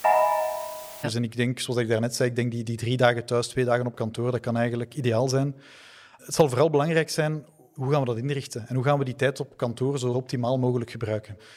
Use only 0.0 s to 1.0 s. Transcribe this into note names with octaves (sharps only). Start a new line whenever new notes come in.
D#5 E5 F#5 G#5 A#5 B5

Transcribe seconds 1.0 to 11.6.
Dus en ik denk, zoals ik daarnet zei, ik denk die, die drie dagen thuis, twee dagen op kantoor, dat kan eigenlijk ideaal zijn. Het zal vooral belangrijk zijn, hoe gaan we dat inrichten? En hoe gaan we die tijd op kantoor zo optimaal mogelijk gebruiken?